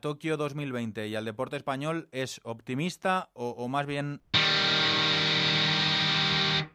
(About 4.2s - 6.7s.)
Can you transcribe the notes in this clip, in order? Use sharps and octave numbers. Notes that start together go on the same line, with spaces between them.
D#3 G3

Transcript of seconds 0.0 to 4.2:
Tokio 2020 y al deporte español, ¿es optimista o, o más bien